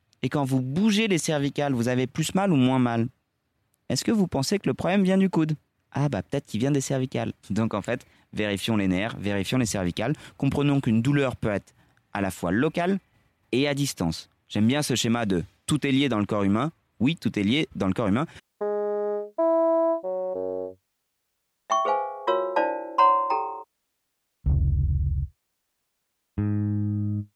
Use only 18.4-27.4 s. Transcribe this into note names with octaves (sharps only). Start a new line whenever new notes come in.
G#3
E4
F#3
F#2
E5 G5 C#6
G#4 B4 C5 F5 G#5
F4 F#4 A#4 C#5 F5 E6
D4 E4 C5 D5 F5 A5
C#5 F#5 A#5 C6
G4 A4 G5 A#5
F1 C#2
G#2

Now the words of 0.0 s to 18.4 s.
et quand vous bougez les cervicales, vous avez plus mal ou moins mal? Est-ce que vous pensez que le problème vient du coude? Ah bah peut-être qu'il vient des cervicales. Donc en fait, vérifions les nerfs, vérifions les cervicales, comprenons qu'une douleur peut être à la fois locale et à distance. J'aime bien ce schéma de tout est lié dans le corps humain. Oui, tout est lié dans le corps humain.